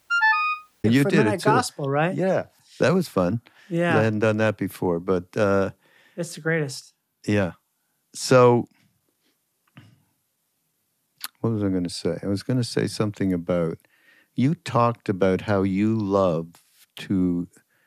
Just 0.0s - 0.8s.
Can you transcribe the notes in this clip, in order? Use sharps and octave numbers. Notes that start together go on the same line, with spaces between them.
F6
A5
D#6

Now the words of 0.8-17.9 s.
And you for did it too. Gospel, right? Yeah, that was fun. Yeah. I hadn't done that before, but uh, It's the greatest. yeah. So, what was I going to say? I was going to say something about you talked about how you love to